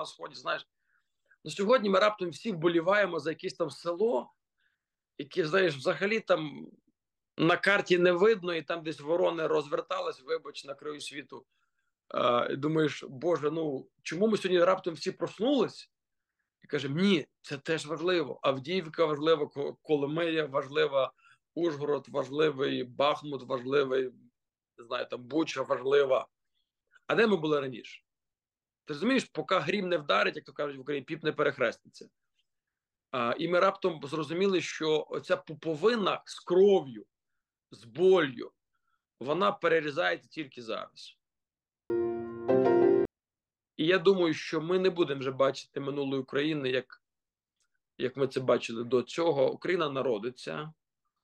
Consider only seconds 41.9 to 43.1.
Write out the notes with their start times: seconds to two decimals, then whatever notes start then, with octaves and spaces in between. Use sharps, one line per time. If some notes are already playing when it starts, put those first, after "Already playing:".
Already playing: A#2 F4 A#4
42.48 C3 G3 G4 C5
42.65 F4 A#4
42.81 D4 G4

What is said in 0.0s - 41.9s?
на сході. Знаєш, ну сьогодні ми раптом всі вболіваємо за якесь там село, яке, знаєш, взагалі там на карті не видно, і там десь ворони розвертались, вибач, на краю світу. А, і Думаєш, Боже, ну чому ми сьогодні раптом всі проснулись? І кажемо, ні, це теж важливо. Авдіївка важлива, Коломия важлива, Ужгород важливий, Бахмут важливий, не знаю, там Буча важлива. А де ми були раніше? Ти розумієш, поки грім не вдарить, як то кажуть в Україні, піп не перехреститься. А, І ми раптом зрозуміли, що оця пуповина з кров'ю, з болью, вона перерізається тільки зараз.